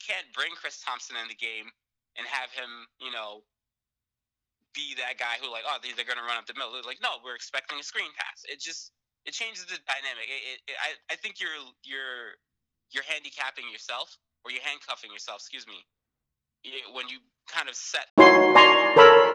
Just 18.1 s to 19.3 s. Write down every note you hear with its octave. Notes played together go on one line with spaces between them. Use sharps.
D#4 E4 F#4 C#5 G#5 C6
D5 G#5 A#5 C6 C#6
A4 A#4 C#5 B5 E6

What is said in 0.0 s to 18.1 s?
can't bring Chris Thompson in the game and have him, you know, be that guy who like, oh, they- they're going to run up the middle. They're like, no, we're expecting a screen pass. It just it changes the dynamic. It, it, I I think you're you're you're handicapping yourself or you're handcuffing yourself. Excuse me. When you kind of set